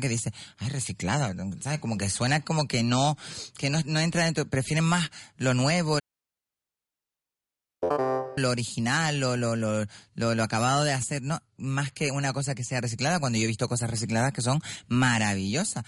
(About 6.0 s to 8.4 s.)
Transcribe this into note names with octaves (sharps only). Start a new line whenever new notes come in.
F2
D3
C3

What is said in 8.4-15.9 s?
lo original, lo, lo, lo, lo, lo acabado de hacer, ¿no? Más que una cosa que sea reciclada, cuando yo he visto cosas recicladas que son maravillosas.